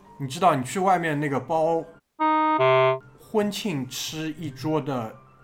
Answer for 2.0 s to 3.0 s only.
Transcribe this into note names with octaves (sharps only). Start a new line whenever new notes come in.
D#4
C3